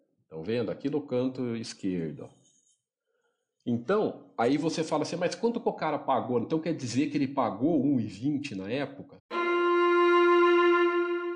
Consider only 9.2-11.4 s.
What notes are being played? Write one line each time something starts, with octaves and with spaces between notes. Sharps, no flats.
F4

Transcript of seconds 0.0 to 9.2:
Estão vendo? Aqui no canto esquerdo. Então, aí você fala assim, mas quanto que o cara pagou? Então quer dizer que ele pagou 1,20 na época?